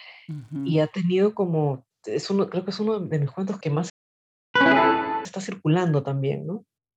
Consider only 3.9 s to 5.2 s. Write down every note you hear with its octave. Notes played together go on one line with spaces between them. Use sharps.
B4
C#4
E4
G#4
A4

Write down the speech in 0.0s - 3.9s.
uh -huh. y ha tenido como, es uno, creo que es uno de mis cuentos que más